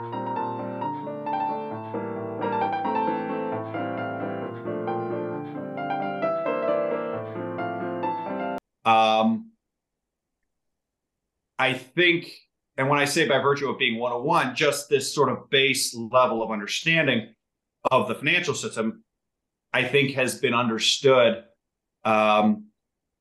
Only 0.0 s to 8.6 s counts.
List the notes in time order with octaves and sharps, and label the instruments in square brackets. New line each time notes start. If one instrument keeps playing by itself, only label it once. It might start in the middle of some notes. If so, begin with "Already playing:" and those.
Already playing: [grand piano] A#2 A#5
G3 C4 A#5
A#5
A#2 A5
G3 C4
D3 A#5
A3 D4
D3 A5
G5
A5
A3 D4
A2
E3 G3 A#3
A2
E3 G3 A#3 A#5
A5
E3 G5
G5
A3 C4 A#5
A5
E3
A3 C4
A2
E3 G3 C4 F5
A2 F5
E3 G3 C4
A#2
F3 A3 D4
A#2 G5
F3 A3 D4
D3
G3 C4
D3 F5
G5
G3 C4 F5
E3 E5
A#3 D4 C5
E5
E3 D5
A#3 D4
A2
F3 C4
A2 F5
F3 C4
E3 A5
G3 C4
F5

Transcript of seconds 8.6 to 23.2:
um, I think, and when I say by virtue of being 101, just this sort of base level of understanding of the financial system, I think has been understood um,